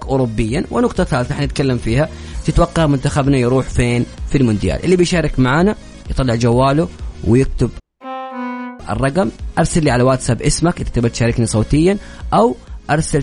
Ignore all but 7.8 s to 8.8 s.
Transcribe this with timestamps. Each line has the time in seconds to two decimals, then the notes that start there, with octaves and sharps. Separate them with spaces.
8.03 C4
8.33 B3